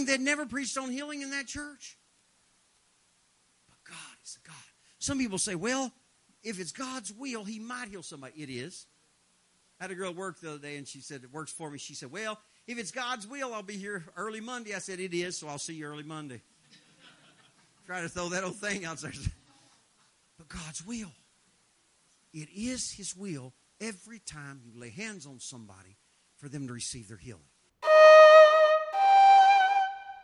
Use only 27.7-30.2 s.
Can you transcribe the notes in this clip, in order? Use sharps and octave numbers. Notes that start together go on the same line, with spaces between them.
D#5
G5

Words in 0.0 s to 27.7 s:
They'd never preached on healing in that church. But God is a God. Some people say, well, if it's God's will, He might heal somebody. It is. Had a girl work the other day, and she said, It works for me. She said, Well, if it's God's will, I'll be here early Monday. I said, It is, so I'll see you early Monday. Try to throw that old thing out there. But God's will. It is His will every time you lay hands on somebody for them to receive their healing.